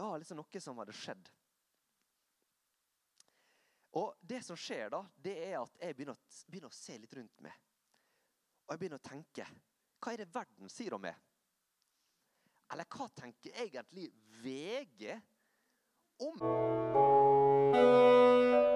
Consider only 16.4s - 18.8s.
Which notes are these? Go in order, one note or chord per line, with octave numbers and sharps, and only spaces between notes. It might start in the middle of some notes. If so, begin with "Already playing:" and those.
Already playing: B2 E4 A4 E5 A5 C#6
C#3 G#4 C#5 G#5
B3 B4 D5 F#5
B4 D5 F#5